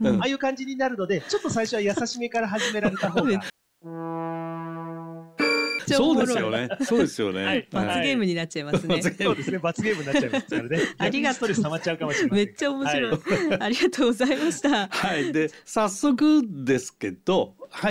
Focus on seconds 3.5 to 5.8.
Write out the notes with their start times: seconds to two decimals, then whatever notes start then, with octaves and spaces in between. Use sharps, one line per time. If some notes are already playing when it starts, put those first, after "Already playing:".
3.85 E3
5.40 D4 A4 A#4 C#5 D7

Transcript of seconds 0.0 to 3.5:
うんああいう感じになるので、ちょっと最初は優しめから始められた方が。